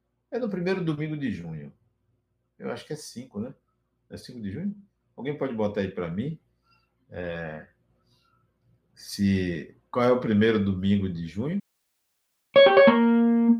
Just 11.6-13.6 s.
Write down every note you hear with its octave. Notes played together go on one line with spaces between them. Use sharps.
C#5
G4
C#5
A#3